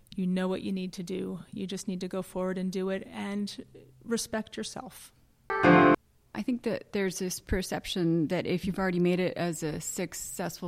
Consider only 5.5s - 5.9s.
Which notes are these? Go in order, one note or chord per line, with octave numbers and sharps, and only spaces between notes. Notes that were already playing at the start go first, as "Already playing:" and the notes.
Already playing: G4 A4
D3 F3 A3 C4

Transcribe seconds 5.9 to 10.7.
I think that there's this perception that if you've already made it as a successful